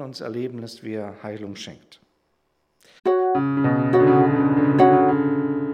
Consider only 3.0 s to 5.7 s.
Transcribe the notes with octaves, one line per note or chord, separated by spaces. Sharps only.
F#4 C#5 F#5
C#3
C#3
B2
C#3 F#4 C#5 F#5
D3
C#3
D3
C#3
D3
C#3
D3
C#3
D3
C#3
D3
C#3 F#4 C#5 F#5
D3
C#3
D3
C#3